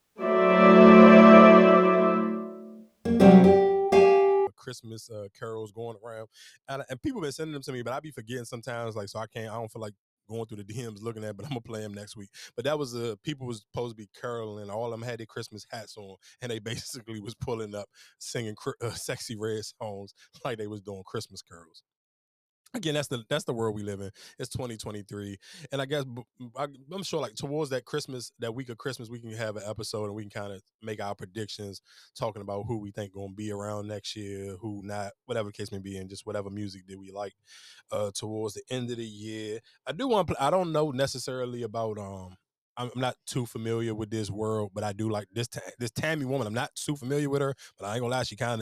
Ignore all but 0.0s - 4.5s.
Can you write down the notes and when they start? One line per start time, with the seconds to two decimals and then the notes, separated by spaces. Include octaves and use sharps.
0.22 F#3 A3 E4 C5 D5 E5
3.05 A#3
3.20 C3 F#3 G3 C4 G4
3.44 G4
3.92 G4 F5 G#5